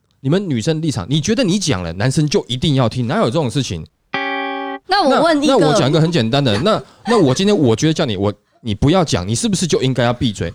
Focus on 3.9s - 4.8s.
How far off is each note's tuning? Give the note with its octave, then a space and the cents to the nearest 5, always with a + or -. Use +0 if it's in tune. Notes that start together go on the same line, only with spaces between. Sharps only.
C#4 +0 G4 +0